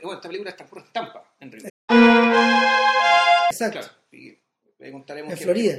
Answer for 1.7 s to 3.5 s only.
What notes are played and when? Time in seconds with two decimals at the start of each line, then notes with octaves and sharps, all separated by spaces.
1.90 A#3 B4
2.32 C5 G#5 C6
3.02 F5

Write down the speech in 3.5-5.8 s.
Exacto. Claro, y le contaremos En qué, Florida.